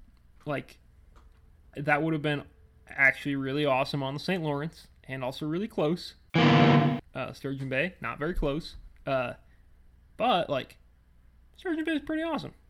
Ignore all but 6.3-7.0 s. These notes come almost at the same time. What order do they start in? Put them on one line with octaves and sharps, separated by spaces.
E3 A#3 B3 D3